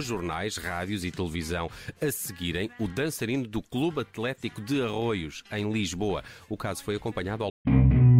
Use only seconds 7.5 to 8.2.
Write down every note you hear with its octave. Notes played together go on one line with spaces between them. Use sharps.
C2 C4
B2 B3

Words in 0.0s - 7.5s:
jornais, rádios e televisão a seguirem o dançarino do Clube Atlético de Arroios, em Lisboa. O caso foi acompanhado ao